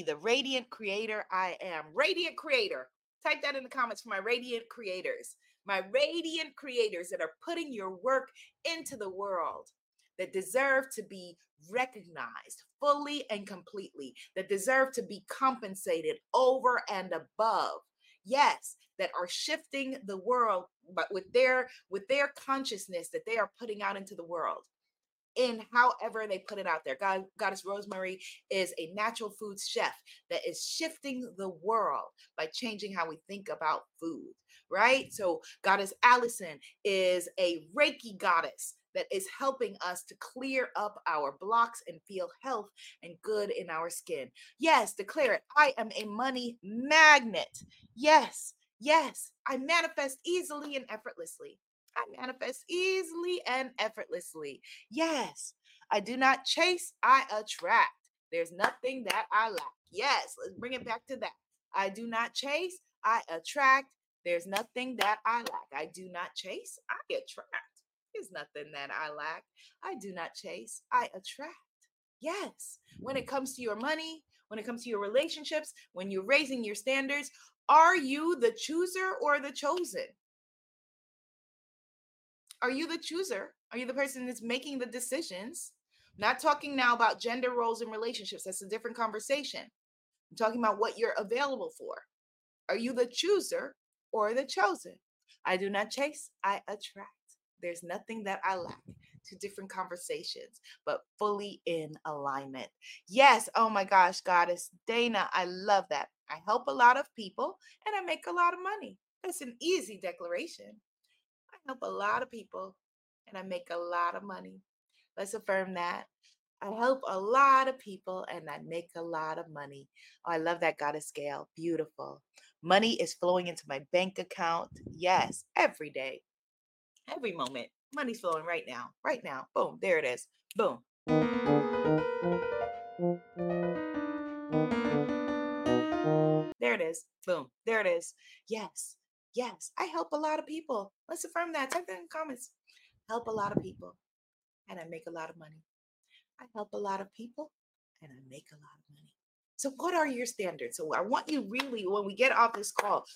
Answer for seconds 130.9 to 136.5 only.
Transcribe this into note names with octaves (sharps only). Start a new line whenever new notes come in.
D#3 B3
A#3
B3
D3 G#4
B4
D#3 A#4
B4
F3 B4
A#4
B4
D5
F5
F3
F3 D5
D#5
B4
D#4
D4
D#3 B3
A#3
D4
D3 B3
D4
D4
B2 D#4
F4
D#3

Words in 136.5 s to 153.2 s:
there it is. Boom, there it is. Yes, yes, I help a lot of people. Let's affirm that. Type that in the comments. Help a lot of people and I make a lot of money. I help a lot of people and I make a lot of money. So, what are your standards? So, I want you really, when we get off this call,